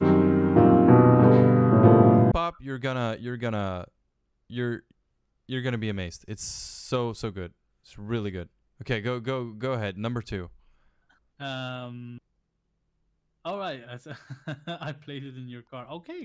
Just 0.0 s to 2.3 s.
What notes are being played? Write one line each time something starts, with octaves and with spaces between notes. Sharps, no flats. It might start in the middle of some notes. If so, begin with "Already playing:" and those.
Already playing: F#2 D#3 G3 C4
F#2 A#2 D#3 G3 C4
B2
G2 D3 G3 B3
A2
G2 A#2 D3 G3 B3
A#2
B2